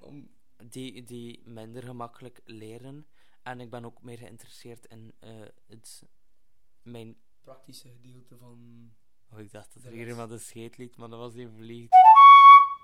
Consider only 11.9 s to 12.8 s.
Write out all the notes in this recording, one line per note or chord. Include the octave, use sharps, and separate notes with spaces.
F#5
A5
C#6